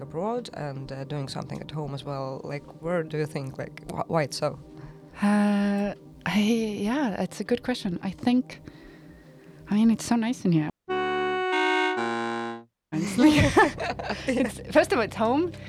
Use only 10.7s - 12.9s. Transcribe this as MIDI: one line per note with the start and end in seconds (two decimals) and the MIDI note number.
10.90 11.36 38
10.90 12.14 66
11.53 11.90 63
11.97 12.58 46